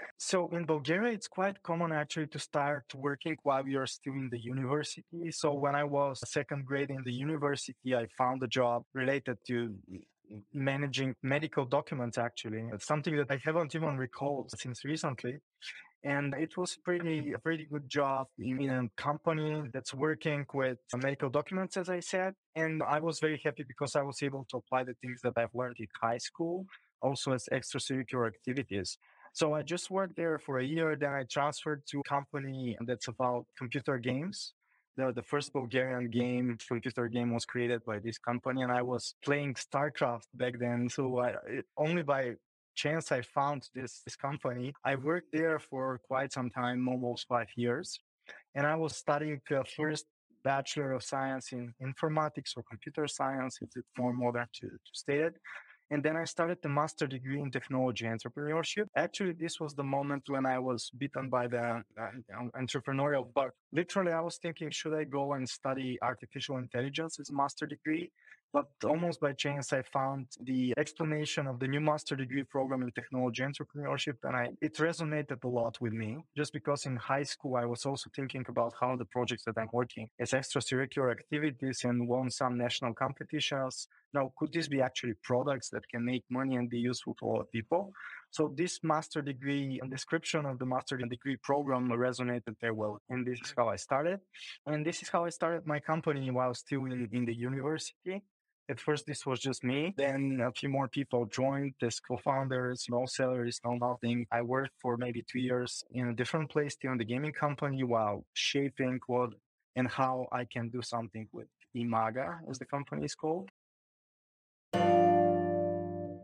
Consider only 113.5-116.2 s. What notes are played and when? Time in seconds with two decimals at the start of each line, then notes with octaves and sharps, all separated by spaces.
114.73 G2 F3 D5 F5